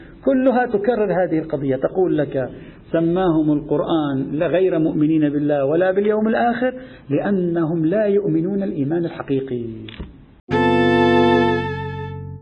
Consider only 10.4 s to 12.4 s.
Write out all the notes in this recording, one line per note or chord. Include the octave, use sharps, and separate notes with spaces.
F#1 B3 C4 F4 A4 A5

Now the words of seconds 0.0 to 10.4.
كلها تكرر هذه القضية تقول لك سماهم القرآن غير مؤمنين بالله ولا باليوم الآخر لأنهم لا يؤمنون الإيمان الحقيقي.